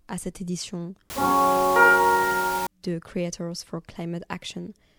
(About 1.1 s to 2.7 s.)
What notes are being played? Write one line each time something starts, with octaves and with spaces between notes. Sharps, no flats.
F#3 C#4 C#5
A#4